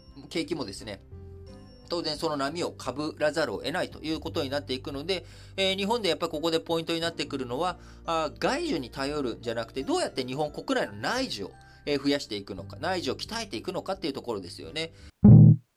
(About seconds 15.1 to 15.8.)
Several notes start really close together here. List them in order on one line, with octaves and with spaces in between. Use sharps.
G#3 A#2 D#3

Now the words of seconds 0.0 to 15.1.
景気もですね、当然その波をかぶらざるを得ないということになっていくので、えー、日本でやっぱりここでポイントになってくるのは、あ外需に頼るんじゃなくて、どうやって日本国内の内需をえ増やしていくのか、内需を鍛えていくのかっていうところですよね。